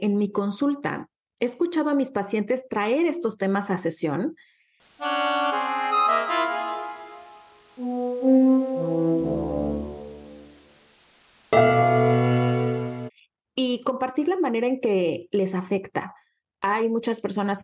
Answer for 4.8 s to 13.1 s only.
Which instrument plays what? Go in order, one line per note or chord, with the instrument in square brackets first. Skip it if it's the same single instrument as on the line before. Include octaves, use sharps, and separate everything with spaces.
[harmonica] C#4 D4 F#5
C4 G#4
D#6 E6
A#3 D#5 E5
E4 F4 F5
G#4
[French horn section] B3
C4
E3
D2
[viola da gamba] B2 [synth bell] A4 [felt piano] E5 F5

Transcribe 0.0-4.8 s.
en mi consulta he escuchado a mis pacientes traer estos temas a sesión